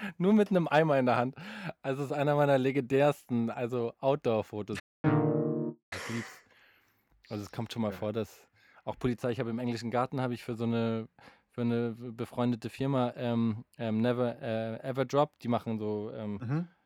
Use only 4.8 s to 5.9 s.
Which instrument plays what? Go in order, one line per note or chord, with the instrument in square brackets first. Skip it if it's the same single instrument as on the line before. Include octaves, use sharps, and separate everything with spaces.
[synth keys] A#2 D3 D#3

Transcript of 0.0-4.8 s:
nur mit einem Eimer in der Hand. Also es ist einer meiner legendärsten, also Outdoor-Fotos.